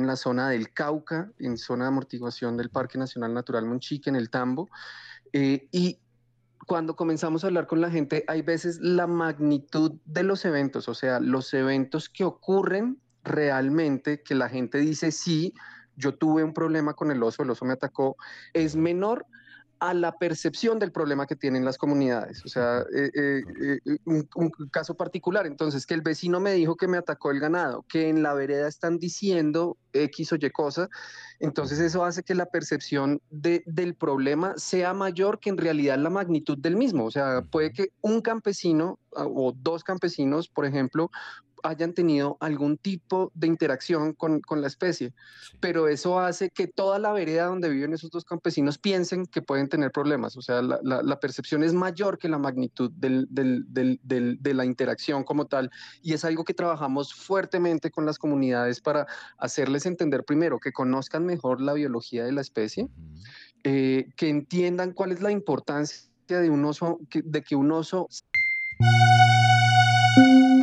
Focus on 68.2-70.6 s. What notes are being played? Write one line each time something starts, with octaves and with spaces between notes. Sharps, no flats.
C7
A#2 F#5
C4